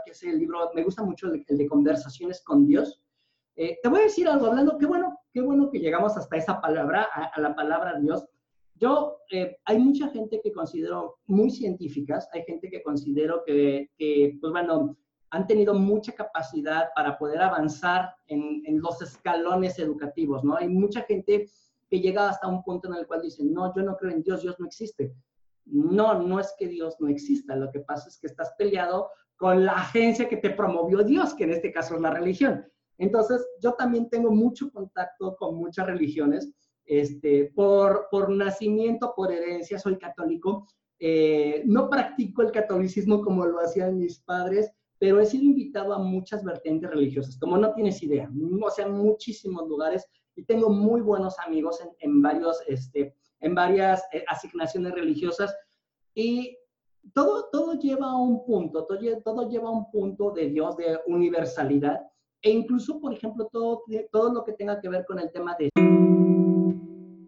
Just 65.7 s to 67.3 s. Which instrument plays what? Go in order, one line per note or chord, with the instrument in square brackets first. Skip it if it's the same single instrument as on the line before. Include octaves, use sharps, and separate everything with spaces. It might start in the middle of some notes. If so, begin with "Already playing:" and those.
[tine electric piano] F3 F#3 E4 F#4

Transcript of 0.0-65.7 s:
que es el libro, me gusta mucho el, de Conversaciones con Dios. Eh, te voy a decir algo, hablando, qué bueno, qué bueno que llegamos hasta esa palabra, a, la palabra Dios. Yo, eh, hay mucha gente que considero muy científicas, hay gente que considero que, que, pues bueno, han tenido mucha capacidad para poder avanzar en, en los escalones educativos, ¿no? Hay mucha gente que llega hasta un punto en el cual dicen, no, yo no creo en Dios, Dios no existe. No, no es que Dios no exista, lo que pasa es que estás peleado con la agencia que te promovió Dios, que en este caso es la religión. Entonces, yo también tengo mucho contacto con muchas religiones, este, por, por nacimiento, por herencia, soy católico. Eh, no practico el catolicismo como lo hacían mis padres, pero he sido invitado a muchas vertientes religiosas, como no tienes idea, o sea, muchísimos lugares y tengo muy buenos amigos en, en varios, este, en varias eh, asignaciones religiosas. Y todo, todo lleva a un punto, todo, todo lleva a un punto de Dios, de universalidad, e incluso, por ejemplo, todo, todo lo que tenga que ver con el tema de